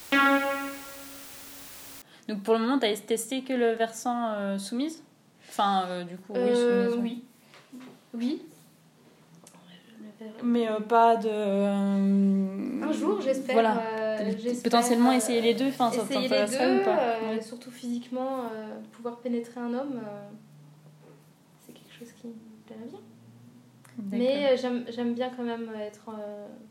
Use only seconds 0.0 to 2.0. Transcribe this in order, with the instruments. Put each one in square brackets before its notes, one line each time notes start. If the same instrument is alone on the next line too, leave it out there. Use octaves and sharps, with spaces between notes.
[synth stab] C#4